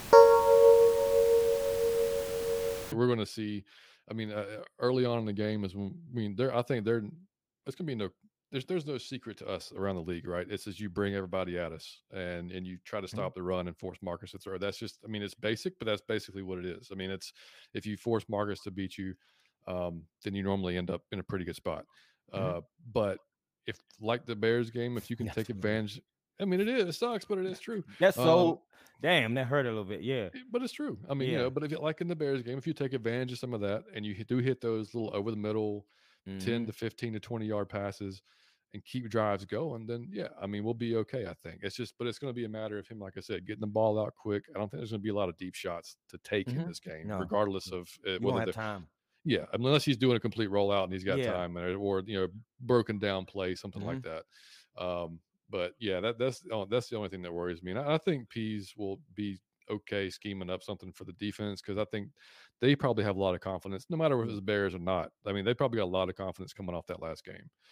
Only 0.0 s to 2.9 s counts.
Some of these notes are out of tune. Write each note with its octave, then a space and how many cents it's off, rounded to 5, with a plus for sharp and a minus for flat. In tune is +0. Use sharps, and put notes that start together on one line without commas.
A#4 -15 C#5 +0